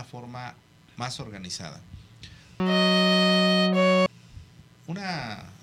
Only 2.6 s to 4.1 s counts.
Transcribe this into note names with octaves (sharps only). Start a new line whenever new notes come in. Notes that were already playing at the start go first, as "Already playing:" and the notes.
Already playing: F#3
D#5
C#5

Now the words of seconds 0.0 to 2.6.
forma más organizada.